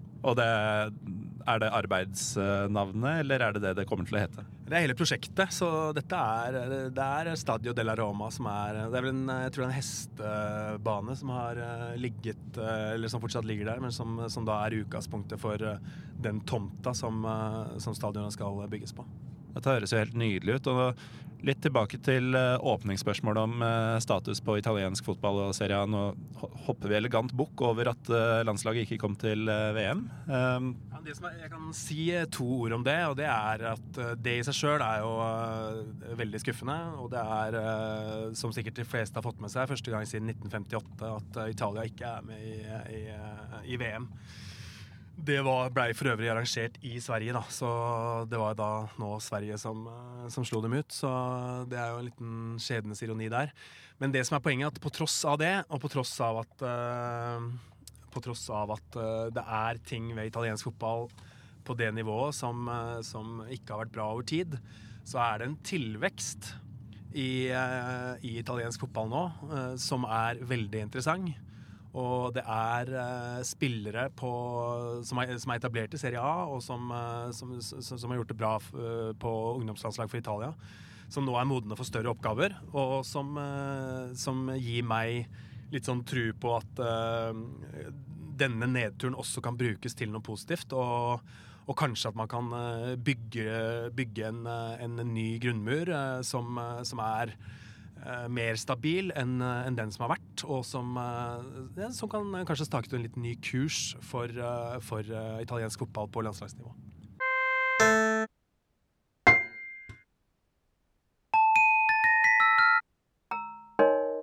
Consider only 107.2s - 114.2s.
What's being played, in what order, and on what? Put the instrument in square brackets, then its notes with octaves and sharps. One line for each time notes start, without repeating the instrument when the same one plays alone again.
[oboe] C5
[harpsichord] A3
[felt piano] C7
[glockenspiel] A5
D#7
A6
A#6
B6
E6
F6
[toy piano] A#5 E6
D#4 A#4 C#5 D#5 G#5 C6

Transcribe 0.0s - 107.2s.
Og det, er det arbeidsnavnet, eller er det det det kommer til å hete? Det er hele prosjektet, så dette er, det er Stadio della Roma som er Det er vel en, jeg tror det er en hestebane som har eh, ligget eh, Eller som fortsatt ligger der, men som, som da er utgangspunktet for eh, den tomta som, som stadionet skal bygges på. Dette høres jo helt nydelig ut. og Litt tilbake til eh, åpningsspørsmålet om eh, status på italiensk fotball og Serie A. Nå hopper vi elegant bukk over at eh, landslaget ikke kom til VM. Um, Ja, som er, jeg kan si to ord om det, og det er at det i seg sjøl er jo veldig skuffende. Og det er, som sikkert de fleste har fått med seg, første gang siden 1958 at Italia ikke er med i, i, i VM. Det blei for øvrig arrangert i Sverige, da, så det var da nå Sverige som, eh, som slo dem ut. Så det er jo en liten skjebnes ironi der. Men det som er poenget, er at på tross av det, og på tross av at uh, på tross av at uh, det er ting ved italiensk fotball på det nivået som, uh, som ikke har vært bra over tid, så er det en tilvekst i, i italiensk fotball nå som er veldig interessant. Og det er uh, spillere på, som, er, som er etablert i Serie A, og som, uh, som, som, har gjort det bra eh, på ungdomslandslag for Italia. Som nå er modne for større oppgaver, og som, gir meg litt sånn tru på at denne nedturen også kan brukes til noe positivt. Og, og kanskje at man kan bygge, bygge en, en ny grunnmur som, som er mer stabil eh, enn den som har vært, og som, eh, som kan eh, kanskje stake ut en litt ny kurs for, eh, for eh, italiensk fotball på landslagsnivå.